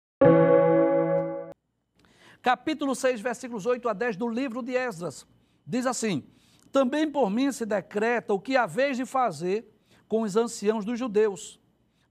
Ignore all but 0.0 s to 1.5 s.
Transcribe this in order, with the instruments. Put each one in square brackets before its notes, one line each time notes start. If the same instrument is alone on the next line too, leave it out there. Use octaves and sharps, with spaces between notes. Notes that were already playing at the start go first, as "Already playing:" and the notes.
[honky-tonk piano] E3 C#4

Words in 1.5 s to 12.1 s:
Capítulo 6, versículos 8 a 10 do livro de Esdras. Diz assim: Também por mim se decreta o que há vez de fazer com os anciãos dos judeus,